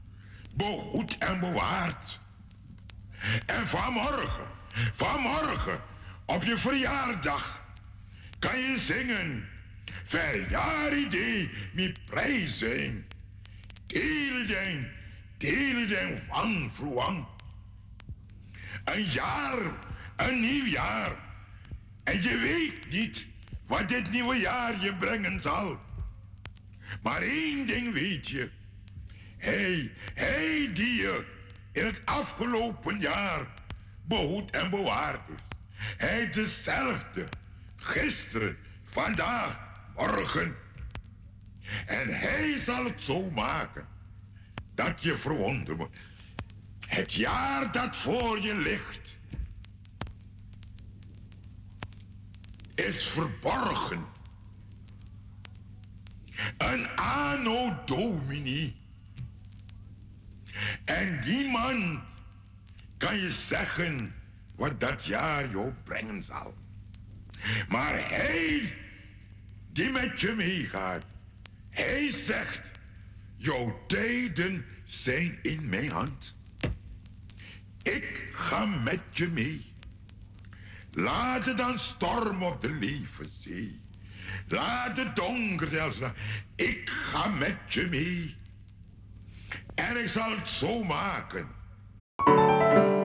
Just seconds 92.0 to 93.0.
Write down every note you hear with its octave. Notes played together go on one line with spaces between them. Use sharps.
C#6
D3 F#3 A3 B5
A5
G5
E5
D3 G3 E5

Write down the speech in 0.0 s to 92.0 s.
behoed en bewaard. En vanmorgen, vanmorgen, op je verjaardag, kan je zingen. Verjaardag met prijzen. Teleden, teleden van vroeg. Een jaar, een nieuw jaar. En je weet niet wat dit nieuwe jaar je brengen zal. Maar één ding weet je. Hij, hij die je in het afgelopen jaar behoed en bewaard heeft. Hij is dezelfde. Gisteren, vandaag, morgen. En hij zal het zo maken dat je verwonderd wordt. Het jaar dat voor je ligt is verborgen. Een anno domini. En niemand kan je zeggen wat dat jaar jou brengen zal. Maar hij die met je meegaat, hij zegt, jouw tijden zijn in mijn hand. Ik ga met je mee. Laat het dan storm op de levenzee. Laat het donker zelfs. Ik ga met je mee. En ik zal het zo maken